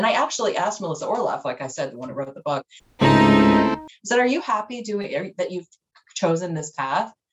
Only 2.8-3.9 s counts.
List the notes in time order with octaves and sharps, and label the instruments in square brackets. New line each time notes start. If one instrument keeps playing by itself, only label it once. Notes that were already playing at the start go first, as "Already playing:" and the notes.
[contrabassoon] C#2 [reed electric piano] G#2 C#3 G#3 [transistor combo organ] A3 C4 E4 [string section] D#4